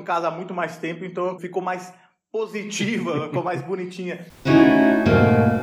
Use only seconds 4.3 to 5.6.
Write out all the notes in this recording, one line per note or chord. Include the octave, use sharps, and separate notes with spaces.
A3 C#4 D#4 E4 F#4
G#2 B2 A3 A#3